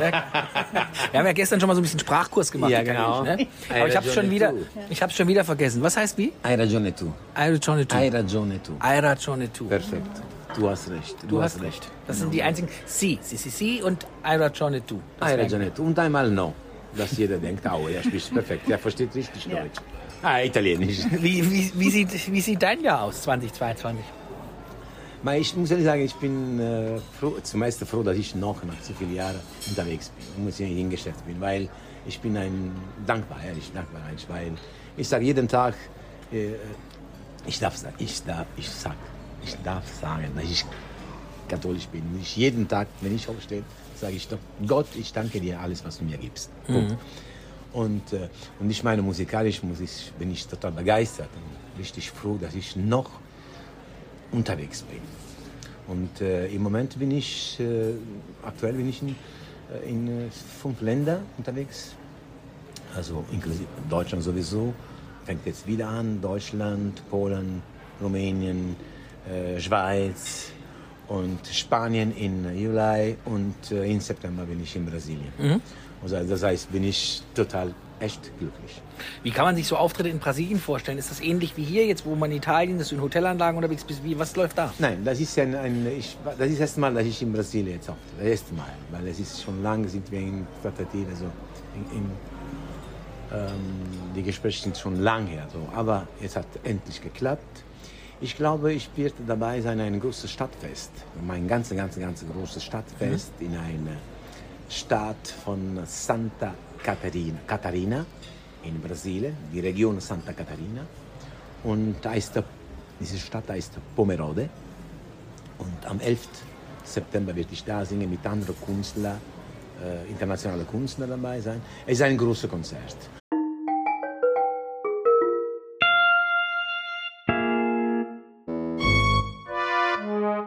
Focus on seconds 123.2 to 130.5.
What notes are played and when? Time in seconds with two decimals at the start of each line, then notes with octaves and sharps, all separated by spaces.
123.32 D#4
123.68 G5
123.86 G#5
124.03 C#5
124.23 B4
124.36 G5
124.85 G#4
125.05 A#4
125.21 F4
125.82 F5
127.29 A#3 F4 G#4 E5 F5
128.47 E2
128.81 G#1 C#6
129.47 F4 B4 D5
129.95 G#3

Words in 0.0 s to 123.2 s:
Ne? Wir haben ja gestern schon mal so ein bisschen Sprachkurs gemacht. Ja, genau. Ne? Aber ich habe schon ragione wieder, tu. ich habe schon wieder vergessen. Was heißt wie? Hai ragione tu. Hai ragione tu. Hai ragione tu. Hai ragione tu. Perfekt. Du hast recht. Du hast recht. Das sind die einzigen. Si, si, si, si und hai ragione tu. Hai ragione tu. Und einmal no. Dass jeder denkt, oh, er spricht perfekt. Er versteht richtig Ja. Deutsch. Ah, Italienisch. Wie, wie, wie, sieht, wie sieht dein Jahr aus, 2022? Ich muss ehrlich sagen, ich bin äh, froh, zumeist froh, dass ich noch nach so vielen Jahren unterwegs bin, muss ich Geschäft bin, weil ich bin ein dankbar, ehrlich dankbar, eigentlich, weil ich sage jeden Tag, äh, ich darf sagen, ich darf, ich sag, ich darf sagen, dass ich katholisch bin. Ich jeden Tag, wenn ich aufstehe, sage ich doch, Gott, ich danke dir alles, was du mir gibst. Punkt. Und, äh, und ich meine, musikalisch muss ich, bin ich total begeistert und richtig froh, dass ich noch unterwegs bin. Und äh, im Moment bin ich, äh, aktuell bin ich in, äh, in äh, fünf Ländern unterwegs. Also inklusive Deutschland sowieso. Fängt jetzt wieder an. Deutschland, Polen, Rumänien, äh, Schweiz und Spanien in Juli und äh, im September bin ich in Brasilien. Also das heißt, bin ich total echt glücklich. Wie kann man sich so Auftritte in Brasilien vorstellen? Ist das ähnlich wie hier, jetzt wo man in Italien ist, in Hotelanlagen unterwegs bist? Wie, was läuft da? Nein, das ist ein, ein ich, das ist das erste Mal, dass ich in Brasilien jetzt auftrete. Das erste Mal, weil es ist schon lange sind wir in Tratative, also in, in, ähm, die Gespräche sind schon lange her, so. aber es hat endlich geklappt. Ich glaube, ich werde dabei sein, ein großes Stadtfest, mein ganz, ganz, ganz großes Stadtfest in einer Stadt von Santa Catarina, Catarina in Brasilien, die Region Santa Catarina. Und da ist der, diese Stadt heißt Pomerode. Und am 11. September werde ich da singen mit anderen Künstlern, äh, internationale Künstler dabei sein. Es ist ein großes Konzert.